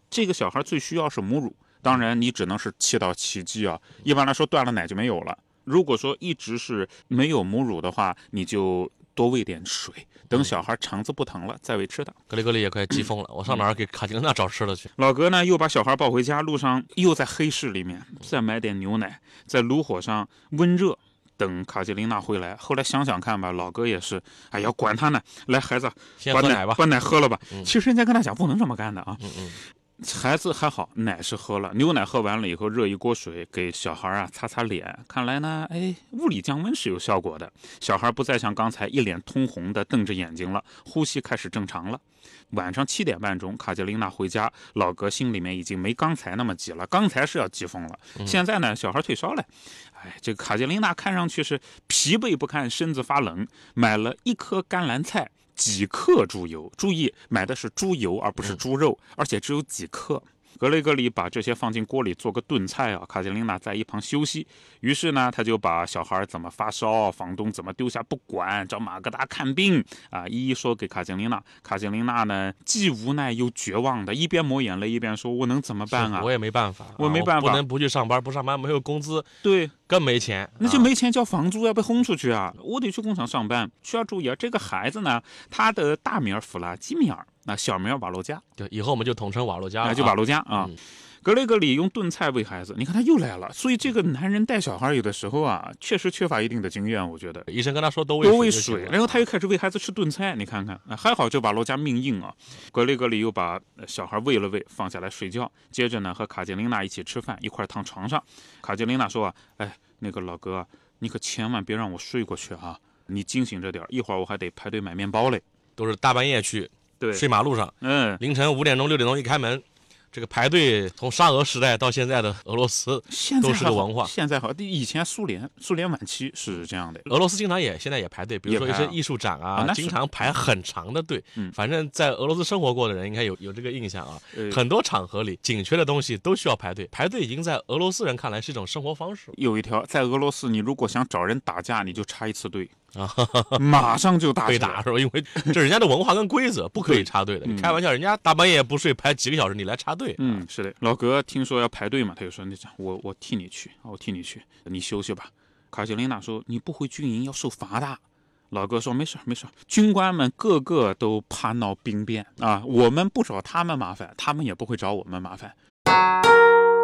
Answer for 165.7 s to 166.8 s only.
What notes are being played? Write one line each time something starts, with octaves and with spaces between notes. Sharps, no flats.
F#3
A#4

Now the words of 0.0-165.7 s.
这个小孩最需要是母乳。当然，你只能是气到奇迹啊。一般来说，断了奶就没有了。如果说一直是没有母乳的话，你就多喂点水，等小孩肠子不疼了再喂吃的。格里格里也快急疯了，我上哪儿给卡捷琳娜找吃的去？老哥呢，又把小孩抱回家，路上又在黑市里面再买点牛奶，在炉火上温热，等卡捷琳娜回来。后来想想看吧，老哥也是，哎呀，管他呢，来孩子，把先喝奶吧。把奶喝了吧。嗯其实人家跟他讲不能这么干的啊。嗯嗯，孩子还好，奶是喝了，牛奶喝完了以后，热一锅水给小孩啊擦擦脸。看来呢，哎，物理降温是有效果的。小孩不再像刚才一脸通红的瞪着眼睛了，呼吸开始正常了。晚上七点半钟，卡捷琳娜回家，老格心里面已经没刚才那么急了，刚才是要急疯了，现在呢，小孩退烧了。哎，这个卡捷琳娜看上去是疲惫不堪，身子发冷，买了一颗甘蓝菜。几克猪油，注意买的是猪油而不是猪肉，而且只有几克。格雷格里把这些放进锅里做个炖菜啊，卡捷琳娜在一旁休息。于是呢，他就把小孩怎么发烧，房东怎么丢下不管，找马格达看病啊，一一说给卡捷琳娜。卡捷琳娜呢，既无奈又绝望的，一边抹眼泪一边说：“我能怎么办啊我？也没办法，我没办法不能不去上班，不上班没有工资，对，更没钱，啊那就没钱交房租，要被轰出去啊！我得去工厂上班。需要注意啊，这个孩子呢，他的大名弗拉基米尔，那小名儿瓦洛加，对，以后我们就统称瓦洛加了就瓦洛加啊。嗯格雷格里用炖菜喂孩子，你看他又来了。所以这个男人带小孩有的时候啊，确实缺乏一定的经验，我觉得。医生跟他说都喂多喂水，然后他又开始喂孩子吃炖菜，你看看，啊还好这瓦罗加命硬啊。格雷格里又把呃小孩喂了喂，放下来睡觉，接着呢和卡捷琳娜一起吃饭，一块躺床上。卡捷琳娜说啊，哎，那个老哥啊，你可千万别让我睡过去啊，你惊醒着点，一会儿我还得排队买面包嘞。都是大半夜去对，睡马路上，嗯，凌晨五点钟六点钟一开门，这个排队从沙俄时代到现在的俄罗斯，都是个文化现在好，以前苏联苏联晚期是这样的。俄罗斯经常也现在也排队，比如说一些艺术展啊，经常排很长的队。嗯反正在俄罗斯生活过的人应该有有这个印象啊。呃很多场合里紧缺的东西都需要排队，排队已经在俄罗斯人看来是一种生活方式。有一条，在俄罗斯，你如果想找人打架，你就插一次队啊，马上就打被打是吧？因为这是人家的文化跟规则，不可以插队的。嗯你开玩笑，人家大半夜不睡排几个小时，你来插队，嗯，是的，老格听说要排队嘛，他就说：“那我我替你去，啊我替你去，你休息吧。”卡捷琳娜说：“你不回军营要受罚的。”老哥说：“没事没事，军官们个个都怕闹兵变啊，我们不找他们麻烦，他们也不会找我们麻烦。